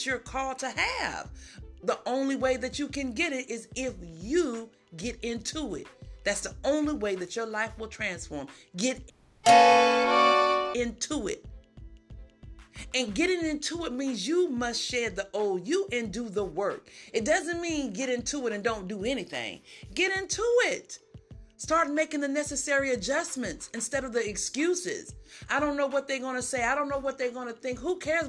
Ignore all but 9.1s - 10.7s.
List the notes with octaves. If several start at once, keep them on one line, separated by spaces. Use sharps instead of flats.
A#3 C#4 A4 B4
F#4 D5